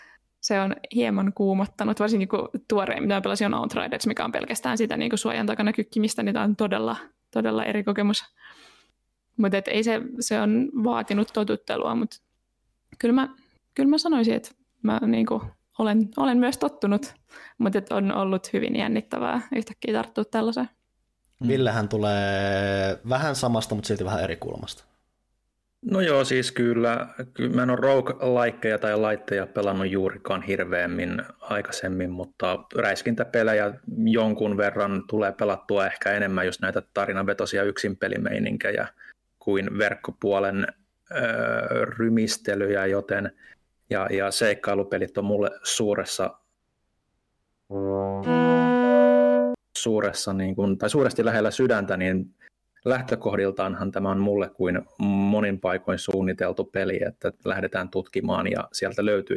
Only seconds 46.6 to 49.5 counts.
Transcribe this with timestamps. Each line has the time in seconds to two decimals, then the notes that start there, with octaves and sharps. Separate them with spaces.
47.71 G2
48.25 E3 B3
48.85 D5